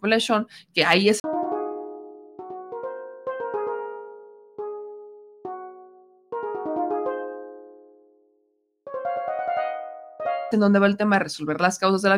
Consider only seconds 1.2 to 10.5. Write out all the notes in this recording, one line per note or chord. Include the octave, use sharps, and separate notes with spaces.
D#4
F4
F#4
G#4
F#4
F#4
A#4
C5
C5
A#4
G#4
A#4
G#4
F#4
A#4
G#4
F#4
D#4
F4
G#4
C5
C#5
C5
C#5 F5
C#5 F5
D#5 F#5
F#5
F5
D#5 F#5
D#5
C#5 F5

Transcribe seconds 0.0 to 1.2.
Mélenchon, que ahí es